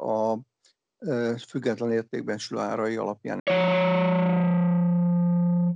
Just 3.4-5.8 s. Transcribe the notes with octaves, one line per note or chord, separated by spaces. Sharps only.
F3 C#5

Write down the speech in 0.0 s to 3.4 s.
a független értékben árai alapján